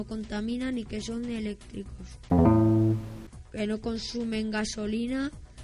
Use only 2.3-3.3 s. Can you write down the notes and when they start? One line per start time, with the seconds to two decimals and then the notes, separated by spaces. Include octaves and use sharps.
2.31 F2
2.38 E2
2.45 A2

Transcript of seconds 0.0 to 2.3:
contaminan y que son eléctricos,